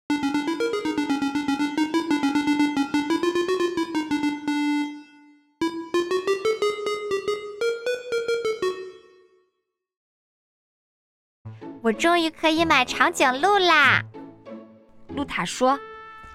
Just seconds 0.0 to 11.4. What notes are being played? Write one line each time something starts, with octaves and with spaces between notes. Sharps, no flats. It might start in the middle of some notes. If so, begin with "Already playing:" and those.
D4
C#4
D4
E4
A#4
G#4
D#4
D4
C#4
C#4
D4
C#4
D4
D#4
E4
D4
C#4
D4
D4
D4
C#4
D4
E4
F4
F4
F#4
F4
E4
D#4
D4
D4
D4
E4
F4
F#4
G4
A4
G#4
G#4
G4
G#4
A#4
B4
A#4
A#4
A4
F#4